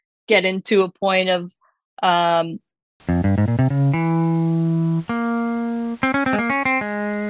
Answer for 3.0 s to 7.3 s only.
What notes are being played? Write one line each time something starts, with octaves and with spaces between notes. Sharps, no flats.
F2
G2
G#2
A#2
C3
C#3
E3
A#3
C4
C#4
C4
G#3
A#3
C#4
C4
G#3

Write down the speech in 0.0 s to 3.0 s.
get into a point of um,